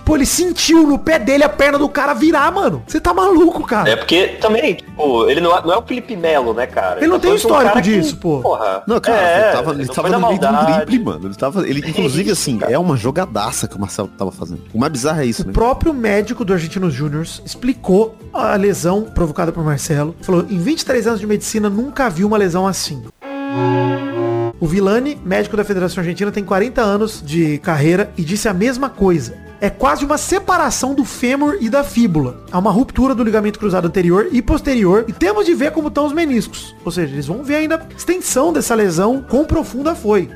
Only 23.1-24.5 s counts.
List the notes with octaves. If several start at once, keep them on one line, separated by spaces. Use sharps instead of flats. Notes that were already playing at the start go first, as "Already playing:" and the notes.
C#4
B2
A#2